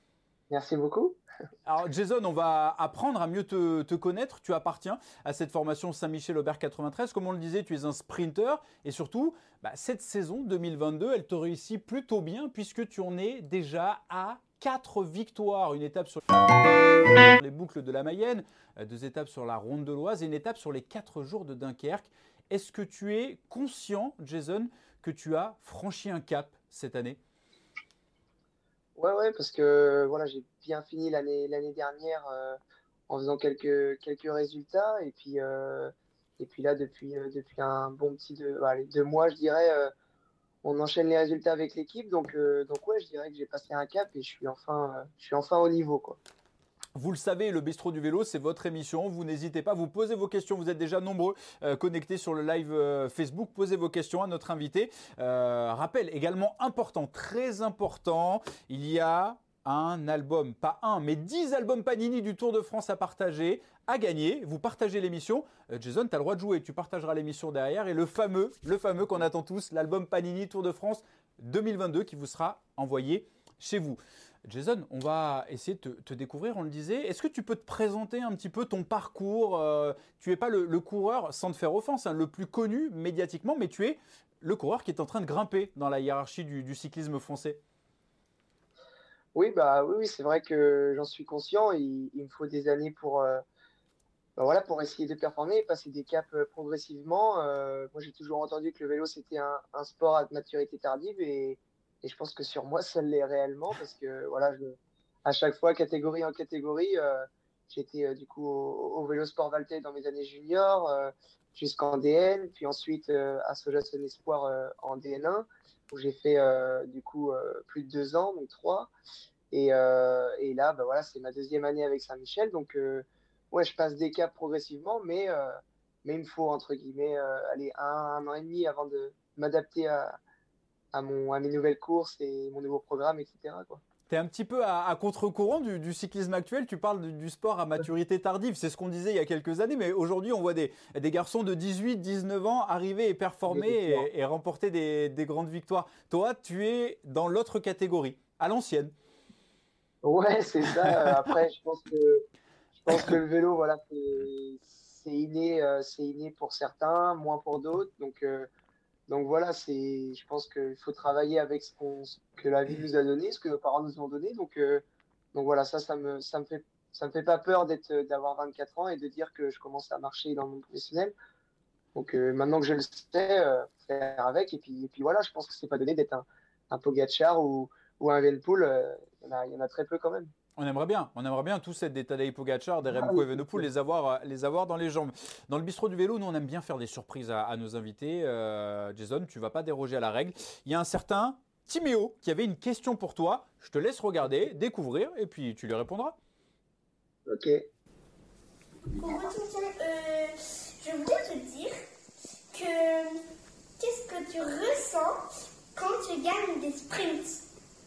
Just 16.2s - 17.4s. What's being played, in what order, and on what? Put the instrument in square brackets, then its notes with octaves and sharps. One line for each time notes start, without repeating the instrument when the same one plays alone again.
[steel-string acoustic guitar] G2 [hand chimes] F5 C#6
[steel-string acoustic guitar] B2 [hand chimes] A5 C7
[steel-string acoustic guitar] E3 [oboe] D4
[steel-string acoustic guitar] A#2 E3 B4 [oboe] B5
[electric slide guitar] B3 [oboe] B5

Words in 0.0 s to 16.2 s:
Merci beaucoup. Alors Jason, on va apprendre à mieux te, connaître. Tu appartiens à cette formation Saint-Michel-Aubert 93. Comme on le disait, tu es un sprinter et surtout, bah, cette saison 2022, elle te réussit plutôt bien puisque tu en es déjà à quatre victoires, une étape sur